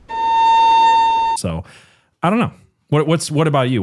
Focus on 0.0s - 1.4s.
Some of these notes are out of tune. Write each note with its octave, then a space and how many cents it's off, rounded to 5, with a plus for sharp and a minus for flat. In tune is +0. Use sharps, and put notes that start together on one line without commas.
A#5 -45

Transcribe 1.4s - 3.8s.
So I don't know. What what's what about you?